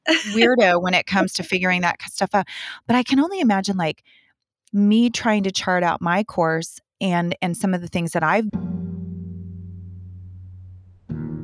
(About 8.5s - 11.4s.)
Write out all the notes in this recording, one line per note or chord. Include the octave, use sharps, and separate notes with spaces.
F#2 F3 G3 A#3
E1 A1 D#2 A#2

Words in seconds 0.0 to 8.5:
weirdo when it comes to figuring that stuff out. But I can only imagine like me trying to chart out my course and and some of the things that I've